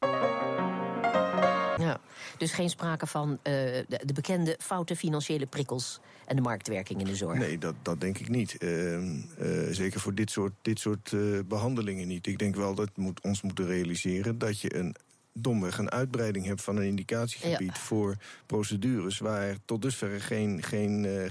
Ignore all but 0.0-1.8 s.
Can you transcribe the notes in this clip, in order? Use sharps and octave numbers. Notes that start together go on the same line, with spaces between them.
C3 C#5
D#5
A#3 C#5
C3
F#3
C3
A#3
F5
F#2 C5 D#5
F#3 D#5
C#5 F5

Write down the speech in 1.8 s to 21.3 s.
Ja, dus geen sprake van de, de, bekende foute financiële prikkels en de marktwerking in de zorg? Nee, dat, dat denk ik niet. Ehm, zeker voor dit soort, dit soort soort uh, behandelingen niet. Ik denk wel dat we moet, ons moeten realiseren dat je een domweg een uitbreiding hebt van een indicatiegebied voor procedures waar tot dusver geen, geen, uh,